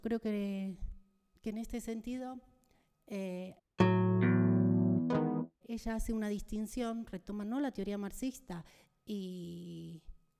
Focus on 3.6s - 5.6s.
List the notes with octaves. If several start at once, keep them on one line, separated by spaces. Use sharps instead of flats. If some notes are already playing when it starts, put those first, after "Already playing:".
A2 F#3
E2
D#3 G#3 B3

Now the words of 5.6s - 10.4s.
ella hace una distinción, retoma no la teoría marxista y